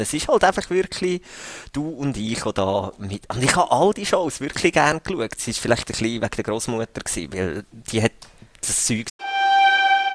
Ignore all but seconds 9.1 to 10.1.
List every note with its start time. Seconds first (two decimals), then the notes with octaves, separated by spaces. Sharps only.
9.25 G5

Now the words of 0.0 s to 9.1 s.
es ist halt einfach wirklich du und ich da mit. Und ich habe all die Shows wirklich gern geschaut. Es war vielleicht ein bisschen wegen der Großmutter gewesen, weil die hat das Zeug